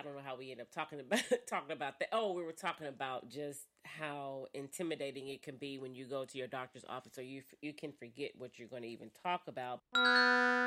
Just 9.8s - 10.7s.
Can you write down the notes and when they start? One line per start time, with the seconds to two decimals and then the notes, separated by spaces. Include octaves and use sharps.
9.95 B3 F6
10.05 F#6 G#6
10.15 G6 A6